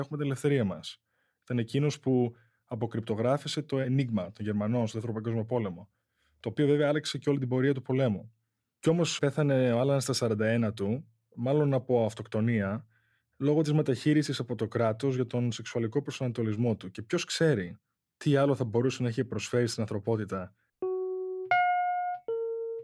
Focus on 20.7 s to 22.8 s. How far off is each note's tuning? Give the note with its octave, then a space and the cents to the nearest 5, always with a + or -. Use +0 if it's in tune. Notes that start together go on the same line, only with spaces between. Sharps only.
F#4 +15
F5 +45
A#4 -35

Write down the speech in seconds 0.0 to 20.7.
έχουμε την ελευθερία μας. Ήταν εκείνος που αποκρυπτογράφησε το Enigma των Γερμανών στο Δεύτερο Παγκόσμιο Πόλεμο. Το οποίο βέβαια άλλαξε και όλη την πορεία του πολέμου. Κι όμως πέθανε ο Άλαν στα 41 του, μάλλον από αυτοκτονία, λόγω της μεταχείρισης από το κράτος για τον σεξουαλικό προσανατολισμό του. Και ποιος ξέρει τι άλλο θα μπορούσε να έχει προσφέρει στην ανθρωπότητα